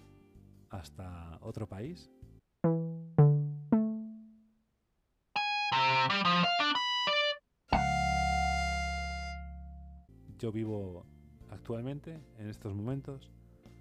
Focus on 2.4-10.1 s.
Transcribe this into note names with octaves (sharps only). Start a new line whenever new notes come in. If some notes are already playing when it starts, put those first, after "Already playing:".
E3
D3
A3
G#5
C3
G3
F3
F5
D4
B5
D5
C#2 F3 F5 F#5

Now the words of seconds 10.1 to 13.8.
Yo vivo actualmente, en estos momentos,